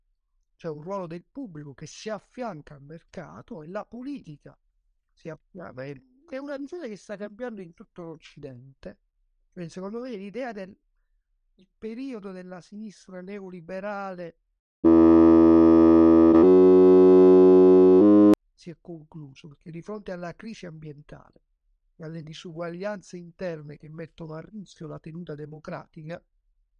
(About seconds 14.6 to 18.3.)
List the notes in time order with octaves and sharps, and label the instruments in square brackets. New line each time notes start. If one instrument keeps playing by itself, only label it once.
[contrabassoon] E2
E2
F#2
G#2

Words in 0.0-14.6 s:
c'è un ruolo del pubblico che si affianca al mercato e la politica si affianca. È una visione che sta cambiando in tutto l'Occidente. Cioè, secondo me l'idea del il periodo della sinistra neoliberale